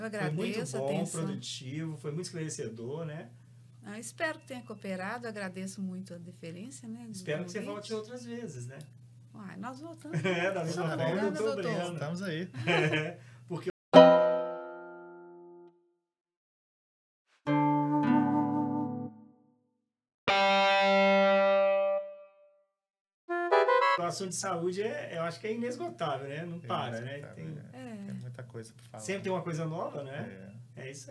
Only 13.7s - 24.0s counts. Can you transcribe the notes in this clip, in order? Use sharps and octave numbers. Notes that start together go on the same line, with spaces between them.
F3 C4 B4 D#5 B5
D3 D4 C5
A2 B3
D5 G5
F4
G4 G#4 B4 D5 E5
B4 C5
C#5 B5 C6 E6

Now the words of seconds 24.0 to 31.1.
o assunto de saúde, é, eu acho que é inesgotável, né? Não para, né? Tem- É. Tem muita coisa para falar. sempre tem uma coisa nova, né? É. É, isso